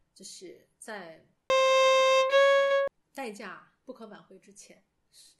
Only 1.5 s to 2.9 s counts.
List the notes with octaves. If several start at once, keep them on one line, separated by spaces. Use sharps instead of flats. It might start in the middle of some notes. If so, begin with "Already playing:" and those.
Already playing: C5
C#5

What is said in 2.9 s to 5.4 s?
代价不可挽回之前，